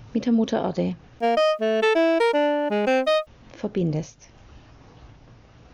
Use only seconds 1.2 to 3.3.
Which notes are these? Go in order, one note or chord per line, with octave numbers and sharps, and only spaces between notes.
A#3
D#5
A3
A4
E4
A#4
D4
G#3
C4
D#5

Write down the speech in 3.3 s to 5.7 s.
verbindest.